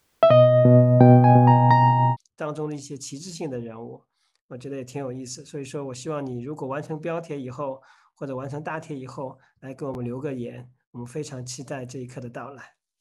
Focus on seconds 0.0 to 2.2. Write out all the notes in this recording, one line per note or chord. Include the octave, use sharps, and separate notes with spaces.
E5
B2 D#5
B2
B2 G5
G#5
B2
A#5
B2 A#5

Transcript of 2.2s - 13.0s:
当中的一些旗帜性的人物，我觉得也挺有意思。所以说我希望你如果完成标铁以后，或者完成大题以后，来给我们留个言，我们非常期待这一刻的到来。